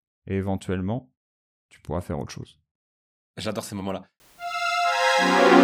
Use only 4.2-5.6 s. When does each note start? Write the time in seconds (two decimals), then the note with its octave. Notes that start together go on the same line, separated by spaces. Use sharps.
4.38 F5 E6
4.82 C5 G#5 A#5 G#6 B6
5.17 F#3 B3 C#4 F4 G4